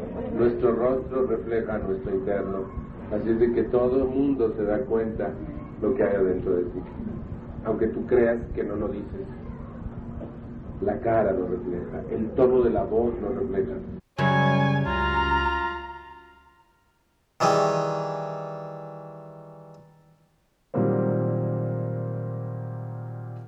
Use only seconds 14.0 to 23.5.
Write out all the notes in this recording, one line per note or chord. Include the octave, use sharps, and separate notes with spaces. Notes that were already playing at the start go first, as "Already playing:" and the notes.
F#2 C#3 G3 C#5 G#5
C#2 F4 A#5
D#3 E3 G3 G#4
A#2 D#3 F#3 G3 A#3 C4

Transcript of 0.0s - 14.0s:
Nuestro rostro refleja nuestro interno, así es de que todo el mundo se da cuenta lo que hay adentro de ti, aunque tú creas que no lo dices. La cara lo refleja, el tono de la voz lo refleja,